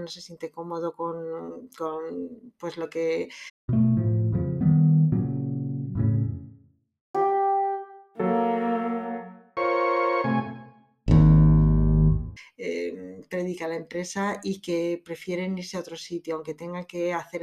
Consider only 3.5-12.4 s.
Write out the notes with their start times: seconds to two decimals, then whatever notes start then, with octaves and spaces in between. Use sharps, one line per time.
3.69 B2 A3
3.97 A2 F3
4.32 F2 C#3 F3
4.61 D#3 G3 B3
5.12 A#2 C#3 F#3
5.95 F2 A2 C#3
7.14 G4
8.19 F#3 A#3 A4
9.57 F4 A#4 C5 C#5 C#6
10.24 C3 A3 G#5
11.08 G#1 D#2